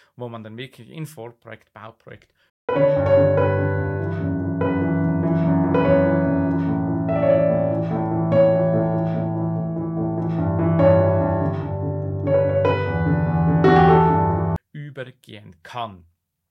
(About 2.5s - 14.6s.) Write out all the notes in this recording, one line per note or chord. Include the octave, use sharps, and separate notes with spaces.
B4
D3 C#5
G2
C#5
D3
G2 B4
D3
G2
E3
F#2
E3
F#2 B4
E3
F#2
E3
F#2
E3
B4
F#2 C#5
E3
F#2
E3
A2
E3
A2 E5
D5
C#5
E3 D5
A2
E3
A2
E3
A2 C#5
E3
A2
E3
A2
E3
A2
E3
A2
E3
G2
E3
G2 C#5
E3
G2
D3
G2
D3
G2
D3 C#5
B4
G2
C#5
D3 B4
E2
D3
E2
D3
E2 F#4
G4
E3 A4
G2
E3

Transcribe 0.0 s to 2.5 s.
wo man dann wirklich in Vorprojekt, Bauprojekt